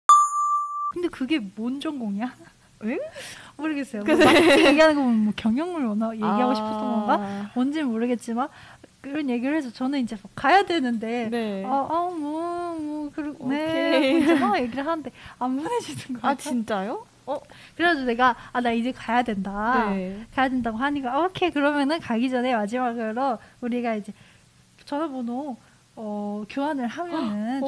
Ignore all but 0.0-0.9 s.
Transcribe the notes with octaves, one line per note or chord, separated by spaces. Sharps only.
D6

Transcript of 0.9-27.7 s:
근데 그게 뭔 전공이야? 응? 모르겠어요. 그- 뭐 마케팅 얘기하는 거 보면 뭐 원하, 얘기하고 아. 싶었던 건가? 뭔지는 모르겠지만 그런 얘기를 해서 저는 이제 막 가야 되는데 네. 아, 아, 뭐, 뭐, 그러, 네. 오케이. 뭐 이제 막 얘기를 하는데 안 보내주는 거야. 아, 진짜요? 어, 그래가지고 내가, 아, 나 이제 가야 된다. 네. 가야 된다고 하니까, 아, 오케이. 그러면은 가기 전에 마지막으로 우리가 이제 전화번호, 어, 교환을 하면은 오.